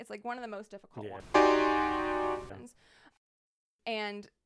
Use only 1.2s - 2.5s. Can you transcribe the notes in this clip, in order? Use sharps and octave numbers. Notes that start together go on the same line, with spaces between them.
D#4 F#4 G4 D5 G#5 C6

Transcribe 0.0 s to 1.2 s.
It's like one of the most difficult yeah.